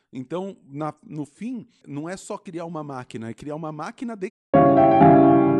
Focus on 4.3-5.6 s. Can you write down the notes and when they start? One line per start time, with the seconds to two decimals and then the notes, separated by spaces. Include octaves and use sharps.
4.53 C#3 G3 C#4 E4 C#5 F5
4.77 E5 G5
4.91 G5
5.01 C#3 G3 C#4 E4 F5 G#5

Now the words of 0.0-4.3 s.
Então, na, no fim, não é só criar uma máquina, é criar uma máquina de